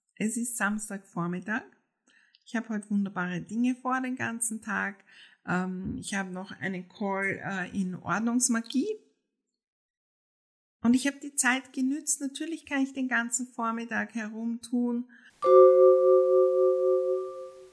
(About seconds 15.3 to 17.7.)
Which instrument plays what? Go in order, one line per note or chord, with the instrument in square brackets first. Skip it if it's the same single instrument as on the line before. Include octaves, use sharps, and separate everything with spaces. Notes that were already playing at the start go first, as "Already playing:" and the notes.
[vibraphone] F#4 C5 D6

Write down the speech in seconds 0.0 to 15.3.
Es ist Samstagvormittag. Ich habe heute wunderbare Dinge vor den ganzen Tag. Ähm, ich habe noch einen Call äh, in Ordnungsmagie. Und ich habe die Zeit genützt. Natürlich kann ich den ganzen Vormittag herumtun